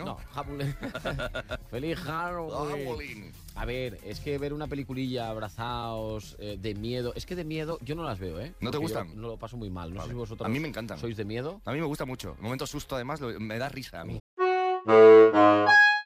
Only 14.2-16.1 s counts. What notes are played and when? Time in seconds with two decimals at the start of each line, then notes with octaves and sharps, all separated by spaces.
14.40 F#4
14.88 A2
15.33 G#2
15.67 G#5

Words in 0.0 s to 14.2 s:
No, Halloween. Feliz Halloween. Halloween. A ver, es que ver una peliculilla abrazados, eh, de miedo... Es que de miedo yo no las veo, ¿eh? ¿No te Porque gustan? yo No lo paso muy mal. No sé si vosotros A mí me encantan. sois de miedo. A mí me gusta mucho. El momento susto, además, lo- me da risa a mí.